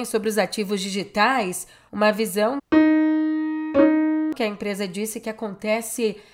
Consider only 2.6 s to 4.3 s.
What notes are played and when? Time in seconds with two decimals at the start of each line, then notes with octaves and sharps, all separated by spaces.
2.72 D#4
3.74 C#4
3.78 D#4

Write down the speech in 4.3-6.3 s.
que a empresa disse que acontece